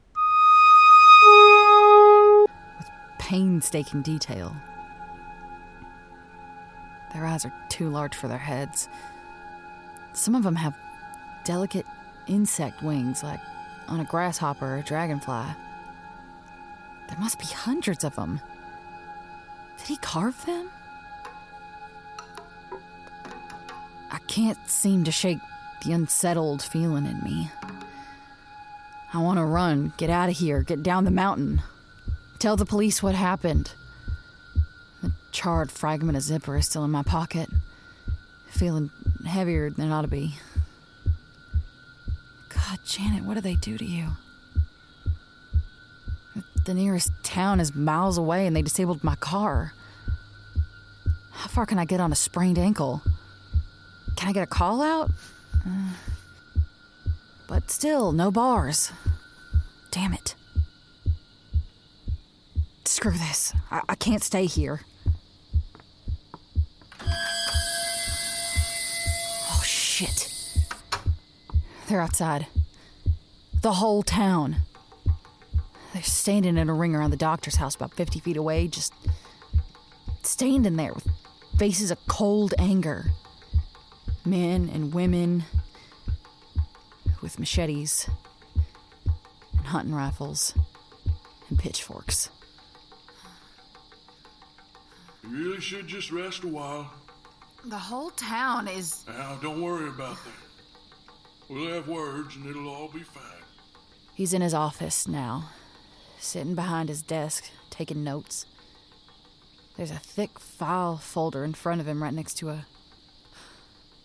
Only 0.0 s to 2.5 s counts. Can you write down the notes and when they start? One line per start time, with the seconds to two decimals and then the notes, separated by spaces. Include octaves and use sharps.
0.18 D#6
1.25 G#4